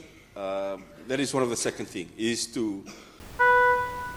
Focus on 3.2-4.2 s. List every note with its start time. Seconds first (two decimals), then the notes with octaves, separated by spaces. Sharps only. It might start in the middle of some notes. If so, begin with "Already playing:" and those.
3.40 B4